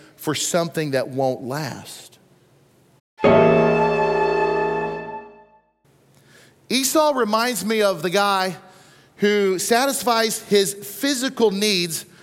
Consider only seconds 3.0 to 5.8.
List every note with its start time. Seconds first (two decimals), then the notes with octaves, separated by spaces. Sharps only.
3.24 A1 A#3 G#4 C#5 D#5 E5 A5